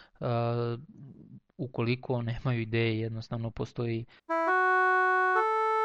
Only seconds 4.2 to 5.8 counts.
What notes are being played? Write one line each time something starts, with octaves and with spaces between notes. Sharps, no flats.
E4
F#4
A4